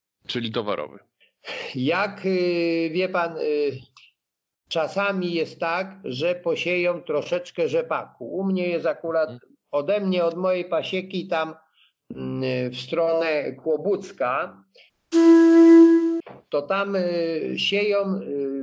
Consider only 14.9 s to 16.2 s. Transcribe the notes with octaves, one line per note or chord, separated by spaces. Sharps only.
E4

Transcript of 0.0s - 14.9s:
czyli towarowy? Jak y, wie pan, y, czasami jest tak, że posieją troszeczkę rzepaku. U mnie jest akurat ode mnie, od mojej pasieki tam mm, w stronę Kłobucka,